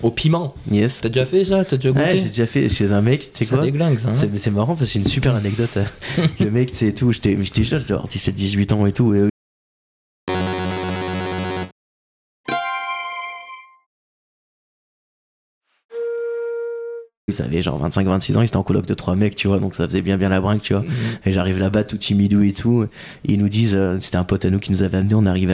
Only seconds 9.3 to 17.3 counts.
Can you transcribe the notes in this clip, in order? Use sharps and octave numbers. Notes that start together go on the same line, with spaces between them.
F#2 F#3
F5 G5 C6 D7
A#4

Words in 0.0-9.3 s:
au, au piment. Yes. T'as déjà fait ça? T'as déjà goûté? Ouais, j'ai déjà fait chez un mec, tu sais quoi? hein c'est, c'est marrant parce que j'ai une super anecdote. le mec, tu sais, tout, j'étais, jeune, genre 17, 18 ans et tout, et eux,